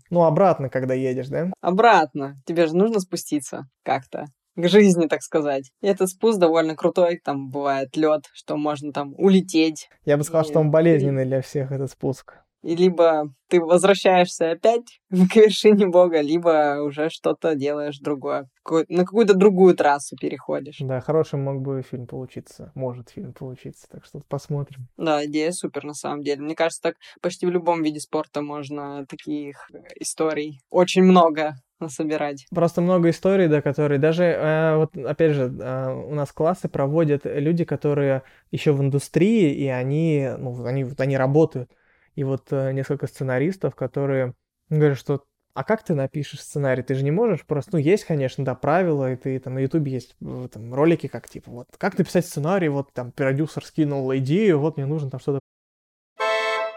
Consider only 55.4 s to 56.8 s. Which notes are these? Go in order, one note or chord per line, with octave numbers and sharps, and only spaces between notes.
A4 C5 E5 C#6